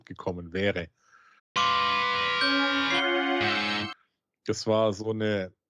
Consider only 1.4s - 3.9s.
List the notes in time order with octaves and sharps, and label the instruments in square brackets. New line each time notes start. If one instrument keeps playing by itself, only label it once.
[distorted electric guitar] B4 F5 [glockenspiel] C6 D6
[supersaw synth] C#4 [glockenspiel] G6
[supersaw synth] C#4 F4 F#5 [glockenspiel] C7 G7
[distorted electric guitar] G#2 [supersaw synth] E6 G6 C#7